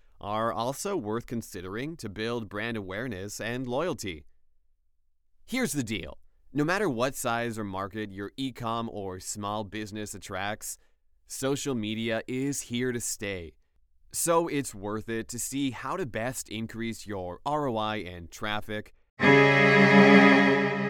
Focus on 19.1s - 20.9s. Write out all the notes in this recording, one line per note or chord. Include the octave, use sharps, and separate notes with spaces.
C#3 G3 G#4 D#5 E5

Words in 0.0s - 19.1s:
are also worth considering to build brand awareness and loyalty. Here's the deal no matter what size or market your e-com or small business attracts, social media is here to stay. So it's worth it to see how to best increase your ROI and traffic